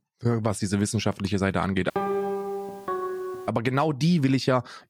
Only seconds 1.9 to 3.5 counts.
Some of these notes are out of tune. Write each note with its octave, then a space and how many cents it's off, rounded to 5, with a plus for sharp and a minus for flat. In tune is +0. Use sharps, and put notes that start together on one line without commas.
G3 +0 G4 +20
F#4 +0 C#5 +0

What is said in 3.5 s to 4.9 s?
Aber genau die will ich ja,